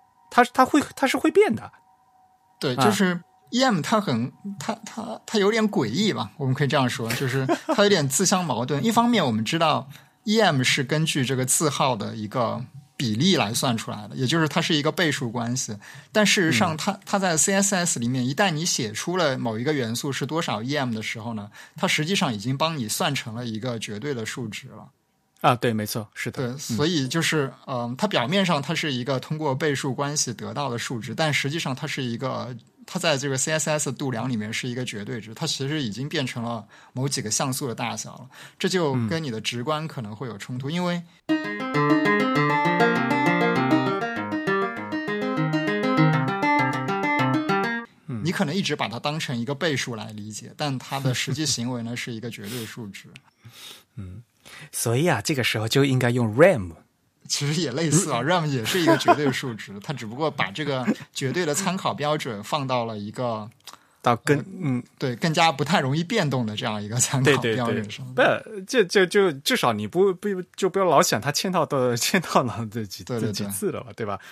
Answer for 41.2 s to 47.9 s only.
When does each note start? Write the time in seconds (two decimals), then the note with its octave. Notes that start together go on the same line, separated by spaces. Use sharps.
41.29 D#4
41.44 G#3
41.60 C4
41.74 D3
41.90 D#4
42.05 G#3
42.20 C4
42.35 D3
42.50 D4
42.65 F3
42.80 A#3
42.95 C3
43.10 D4
43.26 F3
43.41 A#3
43.56 C3
43.71 D#4
43.86 G3
44.01 A#3
44.16 G#2
44.32 D#4
44.47 G3
44.62 A#3
44.77 G#2
44.92 D#4
45.08 G#3
45.22 C4
45.37 D#3
45.53 D#4
45.67 G#3
45.83 C4
45.97 D#3
46.13 C3
46.28 G3
46.42 D4
46.59 C3
46.73 C3
46.88 G3
47.03 D4
47.19 C3
47.34 D#4
47.49 G3
47.64 A#3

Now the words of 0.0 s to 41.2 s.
它它会它是会变的。对，啊就是 em 它很它它它有点诡异吧，我们可以这样说，就是它有点自相矛盾。一方面，我们知道 em 是根据这个字号的一个 比例来算出来的，也就是它是一个倍数关系。但事实上它，它在 CSS 里面，一旦你写出了某一个元素是多少 em 的时候呢，它实际上已经帮你算成了一个绝对的数值了。啊，对，没错，是的，对，所以就是，嗯、它表面上它是一个通过倍数关系得到的数值，但实际上它是一个，它在这个 CSS 度量里面是一个绝对值，它其实已经变成了某几个像素的大小了，这就跟你的直观可能会有冲突，因为